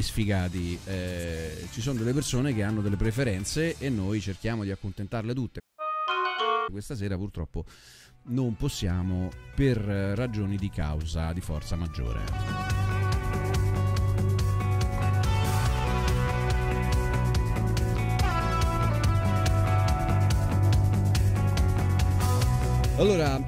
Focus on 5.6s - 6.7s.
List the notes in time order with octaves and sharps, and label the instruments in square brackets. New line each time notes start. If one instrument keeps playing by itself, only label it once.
[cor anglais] D#5
[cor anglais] F#4 [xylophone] C6 F6 D#7
[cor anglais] F#5 [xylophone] F#6
[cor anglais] A#3 [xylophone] A4 C#6 G7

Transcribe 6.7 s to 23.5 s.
Questa sera purtroppo non possiamo per ragioni di causa, di forza maggiore. Allora,